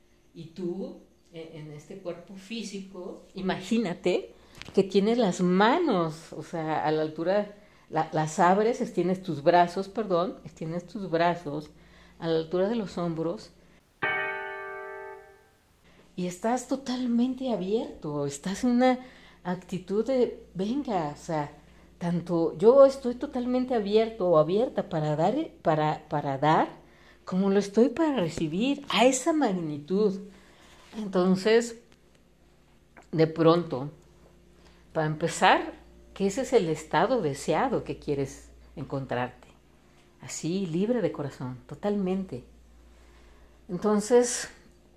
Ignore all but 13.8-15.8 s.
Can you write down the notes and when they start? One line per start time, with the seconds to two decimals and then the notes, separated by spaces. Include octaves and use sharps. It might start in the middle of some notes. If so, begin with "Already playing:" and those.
14.03 G4 A4 D#5 F#5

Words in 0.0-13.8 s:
Y tú, e, en este cuerpo físico, imagínate que tienes las manos, o sea, a la altura, las abres, extiendes tus brazos, perdón, extiendes tus brazos a la altura de los hombros